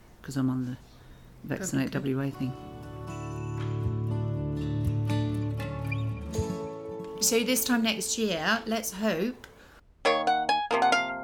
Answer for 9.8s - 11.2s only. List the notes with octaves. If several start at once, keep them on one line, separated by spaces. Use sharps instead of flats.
D#3 A#3 C#5
F#5
G#5
C3 F3 A#3
F#5
F5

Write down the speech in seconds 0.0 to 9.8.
because I'm on the vaccinate WA thing. So this time next year, let's hope